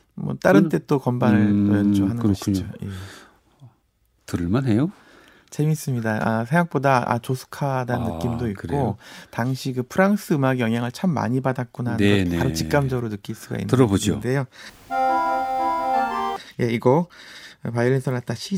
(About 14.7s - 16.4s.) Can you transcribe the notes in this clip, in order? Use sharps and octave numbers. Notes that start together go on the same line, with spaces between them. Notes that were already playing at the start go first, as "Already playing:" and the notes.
C4 F5
E4
C4
C4
E4
C4
A#3 A5
G4 C6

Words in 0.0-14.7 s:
뭐 다른 때또 건반을 음, 연주하는 그렇군요. 것이죠. 예. 들을만 해요? 재밌습니다. 아, 생각보다 아, 조숙하다는 아, 느낌도 있고 그래요? 당시 그 프랑스 음악 영향을 참 많이 받았구나 네, 바로 네. 직감적으로 느낄 수가 있는 들어보죠. 인데요.